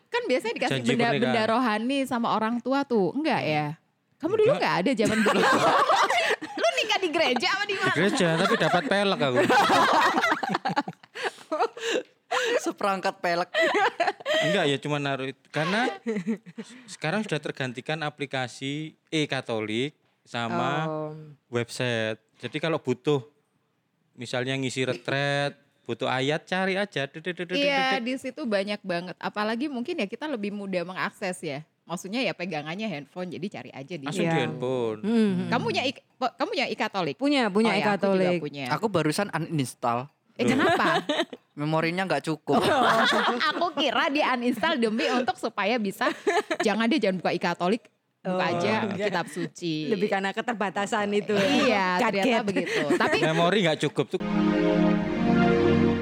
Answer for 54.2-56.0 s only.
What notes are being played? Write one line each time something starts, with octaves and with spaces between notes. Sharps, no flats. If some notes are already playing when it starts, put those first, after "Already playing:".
Already playing: F3 G#3 D#4
F#2 D#3 A#3 F4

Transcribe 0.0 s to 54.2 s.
Kan biasanya dikasih Janji benda-benda pernikahan. rohani sama orang tua tuh. Enggak ya? Kamu dulu Enggak. ada zaman dulu. Lu nikah di gereja apa di Di mana? gereja tapi dapat pelek aku. Seperangkat pelek. Enggak ya cuma naruh itu. Karena sekarang sudah tergantikan aplikasi e-katolik sama Oh. website. Jadi kalau butuh misalnya ngisi retret, butuh ayat cari aja. Iya, di situ banyak banget. Apalagi mungkin ya kita lebih mudah mengakses ya. Maksudnya ya pegangannya handphone, jadi cari aja di. Langsung di handphone. Hmm. Kamu punya ik- po- kamu punya e-katolik? Punya, punya Oh ya, aku punya. Aku barusan uninstall. Eh kenapa? Memorinya nggak cukup. aku kira dia uninstall demi untuk supaya bisa jangan dia jangan buka e-katolik buka Oh, aja enggak. kitab suci. Lebih karena keterbatasan itu. ya. Iya, ternyata Kaget. begitu. Tapi Memori nggak cukup tuh